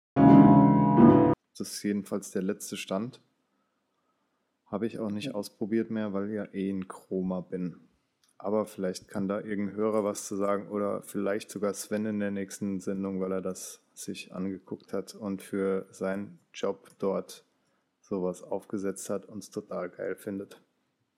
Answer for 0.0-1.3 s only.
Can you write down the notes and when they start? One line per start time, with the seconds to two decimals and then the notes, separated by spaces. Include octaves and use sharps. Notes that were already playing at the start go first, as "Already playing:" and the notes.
0.16 C#3 E3 G#3 C#4 F#4
0.29 D3
0.41 C#3
0.97 A2 D3 F#3 B3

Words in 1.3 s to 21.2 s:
Das ist jedenfalls der letzte Stand. Habe ich auch nicht ausprobiert mehr, weil ja eh ein Chroma bin. Aber vielleicht kann da irgendein Hörer was zu sagen oder vielleicht sogar Sven in der nächsten Sendung, weil er das sich angeguckt hat und für seinen Job dort sowas aufgesetzt hat und es total geil findet.